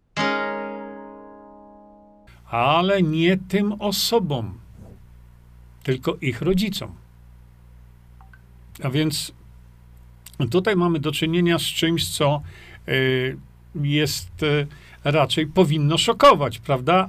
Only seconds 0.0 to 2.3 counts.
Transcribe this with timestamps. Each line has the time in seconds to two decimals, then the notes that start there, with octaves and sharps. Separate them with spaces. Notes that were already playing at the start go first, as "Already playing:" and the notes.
0.17 G#3 C#4 D#4 A#4